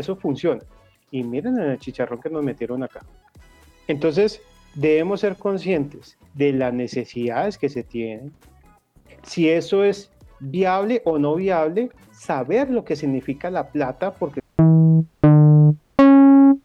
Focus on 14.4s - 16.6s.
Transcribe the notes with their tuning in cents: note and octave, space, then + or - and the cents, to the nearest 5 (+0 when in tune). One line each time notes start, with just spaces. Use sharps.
E3 -40
D3 +40
C#4 -15